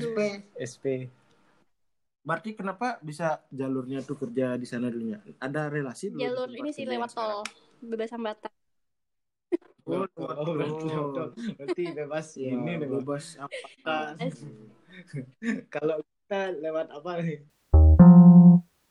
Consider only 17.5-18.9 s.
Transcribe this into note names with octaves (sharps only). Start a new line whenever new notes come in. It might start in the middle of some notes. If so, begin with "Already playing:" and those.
D#2
F3 F#3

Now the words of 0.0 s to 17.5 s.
SP. SP. Berarti kenapa bisa jalurnya tuh kerja di sana dulunya? Ada relasi dulu? Jalur ini sih lewat tol. Bebas hambatan. Oh, Oh, berarti, bebas Ya, ini bebas apa? Kalau kita lewat apa nih?